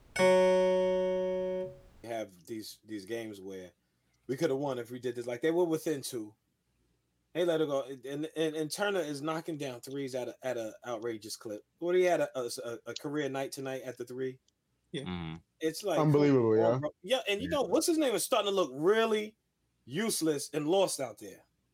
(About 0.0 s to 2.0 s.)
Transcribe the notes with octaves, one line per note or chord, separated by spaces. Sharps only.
F#3 F#5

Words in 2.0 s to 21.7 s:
have these these games where we could have won if we did this. Like they were within two. They let it go, and and, and Turner is knocking down threes at a at a outrageous clip. What he had a, a, a career night tonight at the three. Mhm. It's like Unbelievable, yeah. yeah. And you know what's his name is starting to look really useless and lost out there